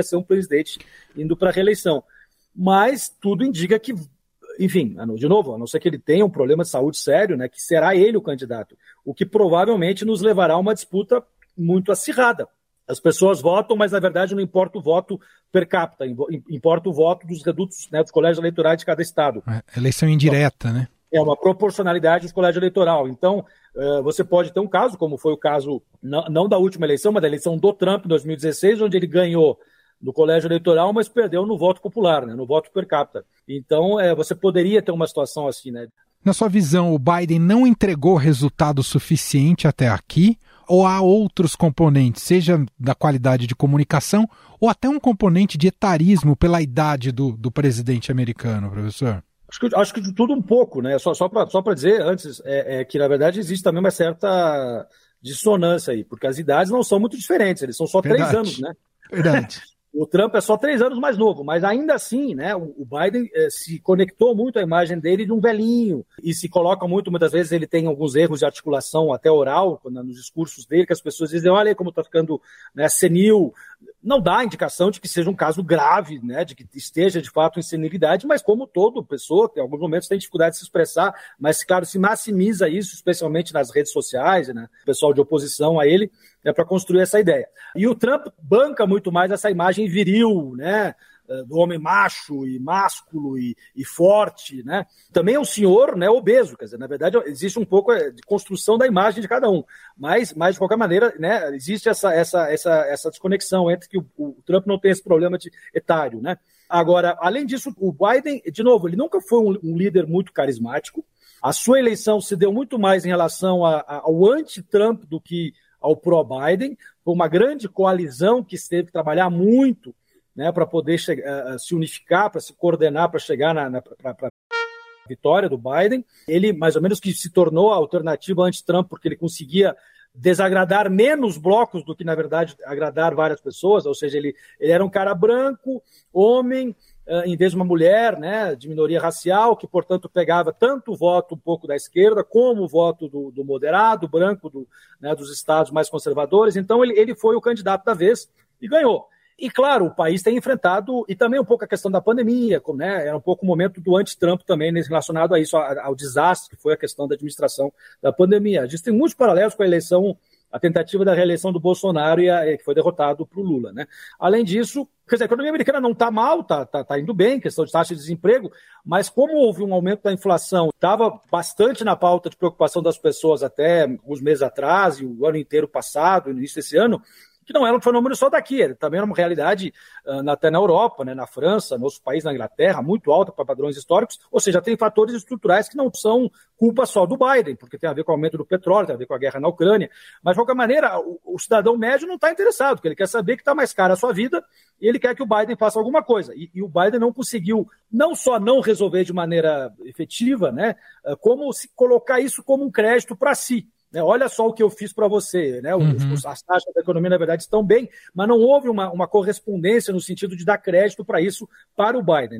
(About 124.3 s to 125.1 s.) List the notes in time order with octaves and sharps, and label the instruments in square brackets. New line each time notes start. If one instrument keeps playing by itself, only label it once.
[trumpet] A#4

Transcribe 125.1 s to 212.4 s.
vitória do Biden. Ele, mais ou menos, que se tornou a alternativa anti-Trump, porque ele conseguia desagradar menos blocos do que, na verdade, agradar várias pessoas, ou seja, ele, ele era um cara branco, homem, uh, em vez de uma mulher, né, de minoria racial, que, portanto, pegava tanto o voto um pouco da esquerda, como o voto do, do moderado, branco, do, né, dos estados mais conservadores. Então, ele, ele foi o candidato da vez e ganhou. E claro, o país tem enfrentado, e também um pouco a questão da pandemia, né? Era um pouco o momento do anti-Trump também relacionado a isso, ao desastre que foi a questão da administração da pandemia. A gente tem muitos paralelos com a eleição, a tentativa da reeleição do Bolsonaro, e a, que foi derrotado para o Lula. Né? Além disso, quer dizer, a economia americana não está mal, está tá, tá indo bem, questão de taxa de desemprego, mas como houve um aumento da inflação, estava bastante na pauta de preocupação das pessoas até alguns meses atrás, e o ano inteiro passado, no início desse ano, que não era um fenômeno só daqui, também era uma realidade uh, até na Europa, né, na França, nosso país, na Inglaterra, muito alta para padrões históricos, ou seja, tem fatores estruturais que não são culpa só do Biden, porque tem a ver com o aumento do petróleo, tem a ver com a guerra na Ucrânia, mas de qualquer maneira, o, o cidadão médio não está interessado, porque ele quer saber que está mais cara a sua vida e ele quer que o Biden faça alguma coisa. E, e, o Biden não conseguiu não só não resolver de maneira efetiva, né, ah, como se colocar isso como um crédito para si. Né? Olha só o que eu fiz para você. Né? Uhum. As taxas da economia, na verdade, estão bem, mas não houve uma, uma correspondência no sentido de dar crédito para isso para o Biden.